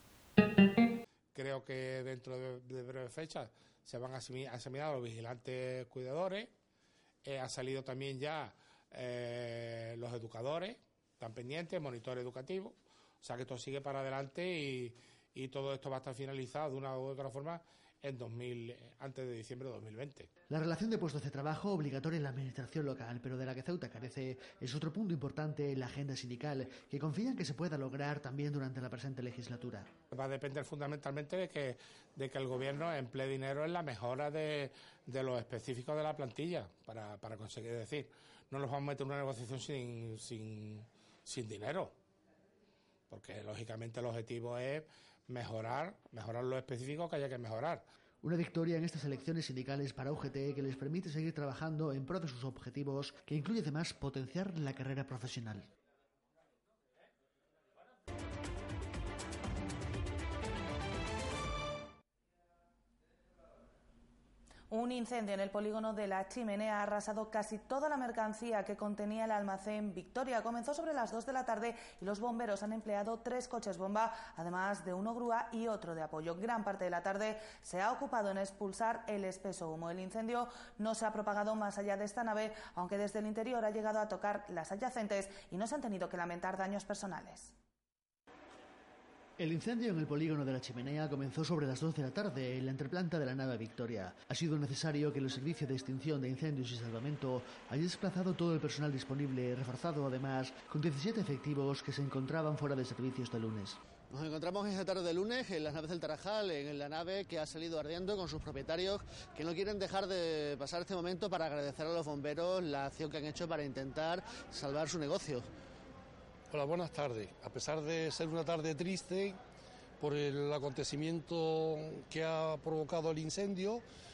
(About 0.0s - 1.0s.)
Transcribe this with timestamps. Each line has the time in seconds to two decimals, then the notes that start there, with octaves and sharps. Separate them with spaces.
0.38 G#3
0.58 G3
0.78 A#3